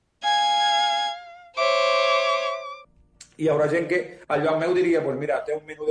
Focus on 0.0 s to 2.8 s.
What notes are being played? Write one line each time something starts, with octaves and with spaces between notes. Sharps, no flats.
F5 G#5 G#6
C5 C#5 E5 D6